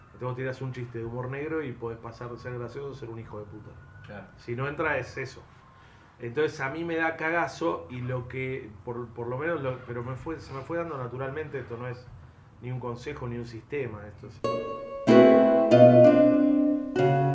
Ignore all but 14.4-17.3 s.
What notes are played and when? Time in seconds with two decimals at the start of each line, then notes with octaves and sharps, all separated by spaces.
14.44 C#5
15.07 A3 C4 E4 F#4 G#4 B4
15.71 B2 F4 D#5
16.04 C4 D4
16.96 C#3 F#4